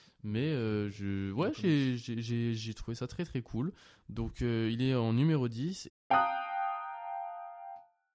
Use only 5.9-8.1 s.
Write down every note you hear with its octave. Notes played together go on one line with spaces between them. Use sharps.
F5 G5 A5 A#5 D#6 F#6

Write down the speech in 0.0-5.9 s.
Mais euh, je, ouais, j'ai- j'ai j'ai- trouvé ça très très cool. Donc euh, il est en numéro 10.